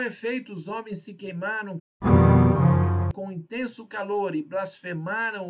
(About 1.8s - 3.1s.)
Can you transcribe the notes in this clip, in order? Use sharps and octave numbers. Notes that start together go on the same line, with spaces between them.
F2 B2 D#3 G3
F#2 C#3 F3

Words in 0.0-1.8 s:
efeito, os homens se queimaram